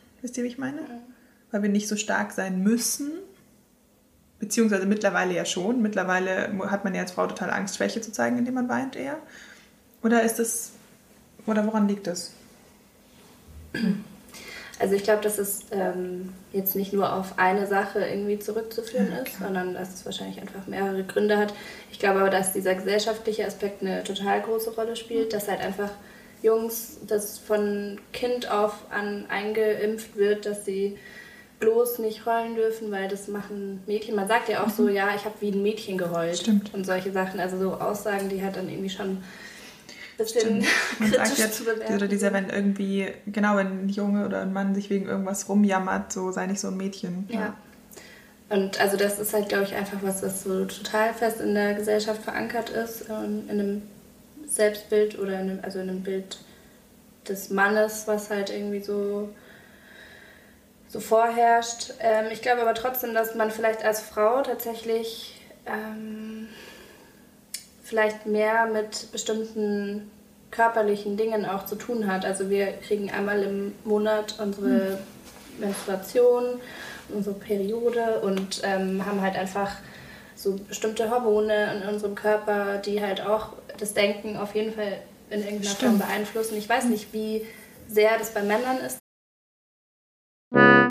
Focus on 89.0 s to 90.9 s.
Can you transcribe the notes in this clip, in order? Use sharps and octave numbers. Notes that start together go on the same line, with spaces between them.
C#2 B3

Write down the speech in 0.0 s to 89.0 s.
Wisst ihr, wie ich meine? Weil wir nicht so stark sein müssen. Beziehungsweise mittlerweile ja schon. Mittlerweile hat man ja als Frau total Angst, Schwäche zu zeigen, indem man weint eher. Oder ist das, oder woran liegt das? Also ich glaube, dass es ähm, jetzt nicht nur auf eine Sache irgendwie zurückzuführen ist, sondern dass es wahrscheinlich einfach mehrere Gründe hat. Ich glaube aber, dass dieser gesellschaftliche Aspekt eine total große Rolle spielt, dass halt einfach Jungs, das von Kind auf an eingeimpft wird, dass sie bloß nicht heulen dürfen, weil das machen Mädchen. Man sagt ja auch so, ja, ich habe wie ein Mädchen geheult. Stimmt. Und solche Sachen, also so Aussagen, die halt dann irgendwie schon bisschen Man sagt zu bewerten. oder dieser, wenn irgendwie, genau, wenn ein Junge oder ein Mann sich wegen irgendwas rumjammert, so sei nicht so ein Mädchen. Ja. Und also das ist halt, glaube ich, einfach was, was so total fest in der Gesellschaft verankert ist, ähm, in einem Selbstbild oder in einem, also in einem Bild des Mannes, was halt irgendwie so, so vorherrscht. Ähm, ich glaube aber trotzdem, dass man vielleicht als Frau tatsächlich ähm, vielleicht mehr mit bestimmten körperlichen Dingen auch zu tun hat. Also wir kriegen einmal im Monat unsere Menstruation, unsere Periode und ähm, haben halt einfach so bestimmte Hormone in unserem Körper, die halt auch das Denken auf jeden Fall in irgendeiner Stimmt. Form beeinflussen. Ich weiß nicht, wie sehr das bei Männern ist.